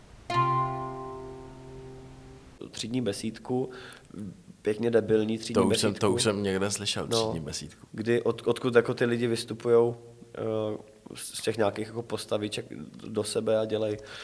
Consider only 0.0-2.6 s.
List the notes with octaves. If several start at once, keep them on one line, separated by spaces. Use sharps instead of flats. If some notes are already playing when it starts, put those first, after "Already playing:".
C3 F4